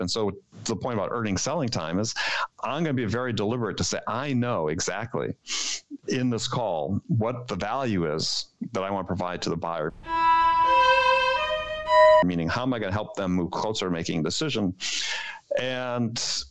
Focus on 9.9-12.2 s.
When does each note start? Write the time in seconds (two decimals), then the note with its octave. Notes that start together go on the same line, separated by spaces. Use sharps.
10.06 E4 B5
10.67 C5
11.38 D#5
11.87 D#5 B5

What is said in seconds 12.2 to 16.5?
meaning how am I going to help them move closer to making a decision? And